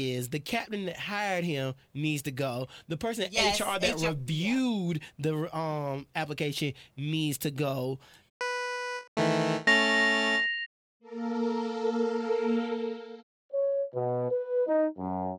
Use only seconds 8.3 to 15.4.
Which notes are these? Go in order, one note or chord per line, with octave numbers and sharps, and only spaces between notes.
B4
D#3 E3 A3
A3 C#4 A6 A#6 F7
A#3 A4 A#4
C#5
B2
B4
D#4
F#2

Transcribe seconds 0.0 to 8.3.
is the captain that hired him needs to go. The person at Yes, HR that HR reviewed the um application needs to go.